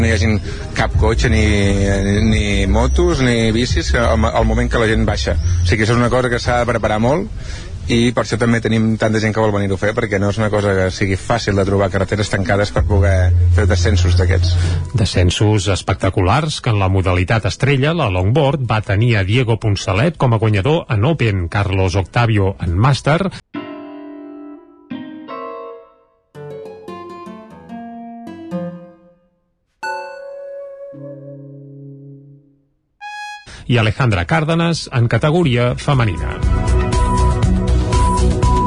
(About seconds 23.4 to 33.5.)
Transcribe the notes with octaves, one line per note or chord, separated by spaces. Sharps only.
D4 E4 F4 G4 D#5
C4 D4 D#4
A#4 C5 C#5 E5
D3
C#5
G#5
F4
F4
A3
E2
A#3
E4
F3
F#4 C5 C#5 A5 F#6
C#3 D#4 C5
G#5